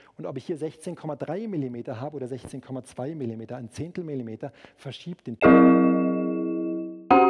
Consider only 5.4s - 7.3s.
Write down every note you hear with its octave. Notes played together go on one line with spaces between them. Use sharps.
F#3 E4 G#4 D#5 E7
C#4 F#4 F#5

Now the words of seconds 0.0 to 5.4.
Und ob ich hier 16,3 Millimeter habe oder 16,2 Millimeter, ein Zehntel Millimeter, verschiebt den